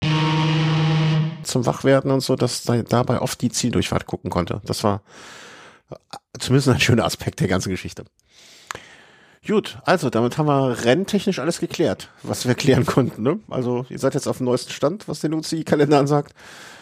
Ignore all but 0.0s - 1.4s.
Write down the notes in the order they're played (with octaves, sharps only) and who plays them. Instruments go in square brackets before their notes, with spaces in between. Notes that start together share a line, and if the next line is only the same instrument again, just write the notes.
[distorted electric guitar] D#3 E3